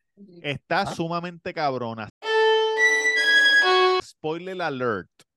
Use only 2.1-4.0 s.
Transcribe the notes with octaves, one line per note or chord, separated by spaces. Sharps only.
A4
B6
G#6
F#4